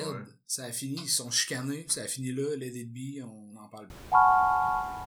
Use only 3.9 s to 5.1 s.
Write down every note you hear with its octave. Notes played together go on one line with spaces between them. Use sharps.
F#5 G#5 A5 B5 C#6 F6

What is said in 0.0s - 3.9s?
ouais. Ça a fini, ils sont chicanés, ça a fini là, It Be, on n'en parle